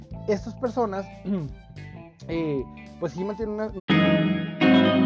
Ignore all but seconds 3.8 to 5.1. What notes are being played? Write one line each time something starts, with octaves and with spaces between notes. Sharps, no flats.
F#2 E3 G#3 D#4 G#4
G#2 F#3 C4 D#4 F#4
E4
D#5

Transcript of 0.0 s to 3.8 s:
estas personas, eh, pues sí mantienen